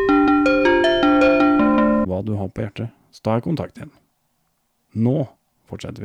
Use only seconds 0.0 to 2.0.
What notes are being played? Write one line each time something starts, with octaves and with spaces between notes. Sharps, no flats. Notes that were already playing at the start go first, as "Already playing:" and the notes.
Already playing: G4
D4
D4
C5
F4
E5
D4
C5
D4
A3
A3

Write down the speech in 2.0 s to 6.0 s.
hva du har på hjertet, så tar jeg kontakt igjen. Nå fortsetter